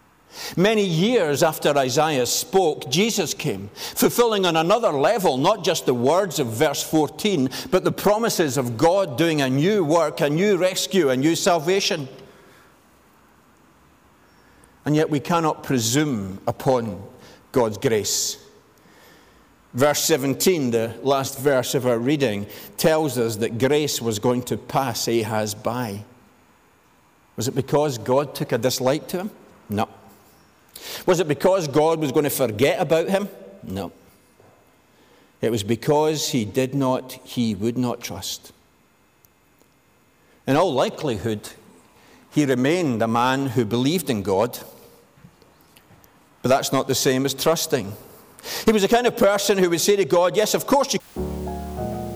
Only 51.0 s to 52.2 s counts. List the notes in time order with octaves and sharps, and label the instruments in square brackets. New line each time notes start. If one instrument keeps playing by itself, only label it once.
[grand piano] D2 D3 F#3
F5 G#5
A#2 F3 G#3 D#5 F#5
D#5 F#5